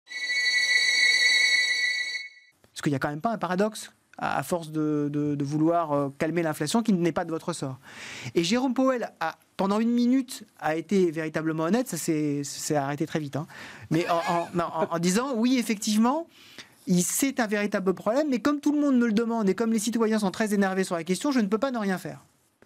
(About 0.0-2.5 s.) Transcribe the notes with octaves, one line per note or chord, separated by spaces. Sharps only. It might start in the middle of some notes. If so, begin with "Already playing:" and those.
B6 C#7